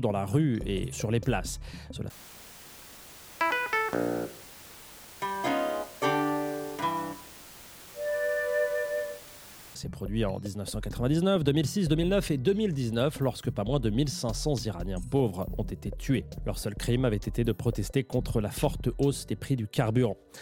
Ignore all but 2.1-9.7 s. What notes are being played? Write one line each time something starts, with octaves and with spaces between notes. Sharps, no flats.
E4
B4
A4
A#1
G3
G#3 B3 C#4 D#4 F4
D3 D4 G4 A4 D5
G2 E3
B4 D5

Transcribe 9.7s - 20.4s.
s'est produit en 1999, 2006, 2009 et 2019, lorsque pas moins de 1500 Iraniens pauvres ont été tués. Leur seul crime avait été de protester contre la forte hausse des prix du carburant.